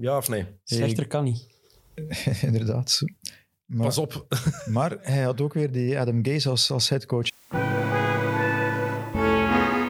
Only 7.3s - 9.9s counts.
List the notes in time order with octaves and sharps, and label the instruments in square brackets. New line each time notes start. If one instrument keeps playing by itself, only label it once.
[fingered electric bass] A2 C#3 F3 [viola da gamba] A#3 C#4 E4 [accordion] B4 [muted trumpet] G5
[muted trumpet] G#4
A5
[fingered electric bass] C2 F2 A3 [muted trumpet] C#4 [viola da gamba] E4 A4
[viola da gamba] B3 D#4 F4 [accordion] G#4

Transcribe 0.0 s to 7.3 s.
Ja of nee? Slechter kan niet. Inderdaad. Maar, Pas op. maar hij had ook weer die Adam Gaze als, als headcoach.